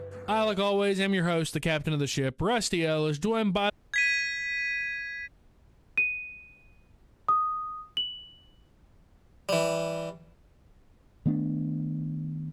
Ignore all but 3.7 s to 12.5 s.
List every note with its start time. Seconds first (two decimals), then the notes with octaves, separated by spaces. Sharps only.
3.94 G#6 B6 D#7
5.98 D#7
7.29 D#6
7.97 F#7
9.49 E3 G3
11.26 D#3 A3 B3 D4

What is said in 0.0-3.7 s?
I, like always, am your host, the captain of the ship, Rusty Ellis, joined by